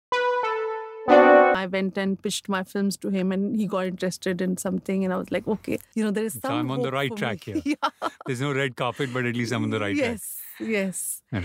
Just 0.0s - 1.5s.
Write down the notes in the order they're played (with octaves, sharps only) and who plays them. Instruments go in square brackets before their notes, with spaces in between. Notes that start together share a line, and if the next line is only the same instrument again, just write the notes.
[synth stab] B4
A4
[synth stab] B3 D4 D5 [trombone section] C4 F#4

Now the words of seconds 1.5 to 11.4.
I went and pitched my films to him, and he got interested in something. And I was like, okay, you know, there is some. I'm on the right track me. here. yeah. There's no red carpet, but at least I'm on the right yes. Yes. track.